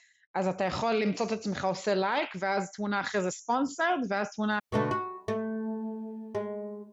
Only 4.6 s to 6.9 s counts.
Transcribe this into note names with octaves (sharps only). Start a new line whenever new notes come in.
B2 D3 A3
F#4
A3
G#3